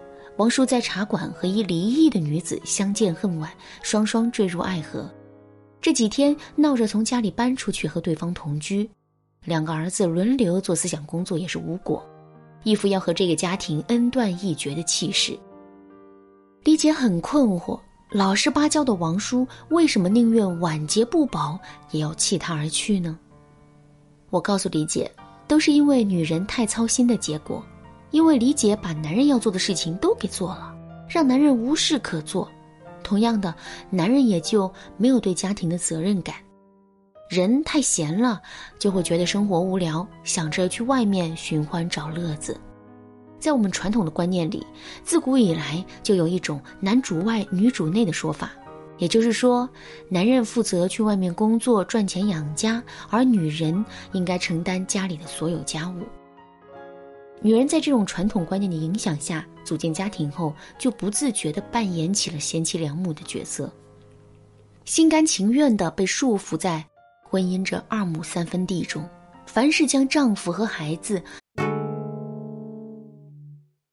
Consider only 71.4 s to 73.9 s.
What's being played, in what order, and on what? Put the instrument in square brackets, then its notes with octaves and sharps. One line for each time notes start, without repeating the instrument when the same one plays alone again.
[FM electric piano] D3 [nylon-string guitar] G#3 [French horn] A3 [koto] F#4 A4 B4